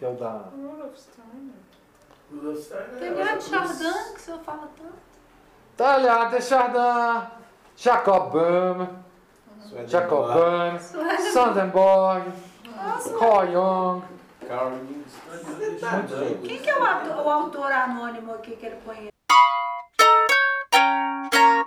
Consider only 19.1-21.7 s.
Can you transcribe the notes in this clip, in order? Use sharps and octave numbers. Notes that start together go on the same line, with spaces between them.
F5 B5 C#6 D#6
A4 D#5 A#5
C#5 G6
C#4 D#5 G5 A#5
A#3 C#4 C#5 A#5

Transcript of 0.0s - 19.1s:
é o da Rudolf Steiner Tem é Grande Rosa Cruz. Chardin, que o senhor fala tanto. Talhard de Chardin, Jacob Böhme, Suelen Jacob Bach, Böhme, Sandemborg, Carl Jung, Carl Jung. outros. Quem que é o, ator- o autor anônimo aqui que ele põe aqui?